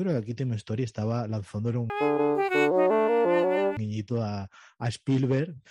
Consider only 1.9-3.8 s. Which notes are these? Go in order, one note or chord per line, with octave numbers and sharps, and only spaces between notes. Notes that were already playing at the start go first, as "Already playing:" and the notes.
Already playing: G#4
D3
D3
G4
D3 F#4
F#3 D#4
A3 D4
A#3
F3
F#3
G3